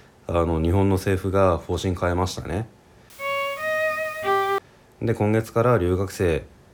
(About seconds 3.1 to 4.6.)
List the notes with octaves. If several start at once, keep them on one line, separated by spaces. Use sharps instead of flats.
C#5
D#5
G4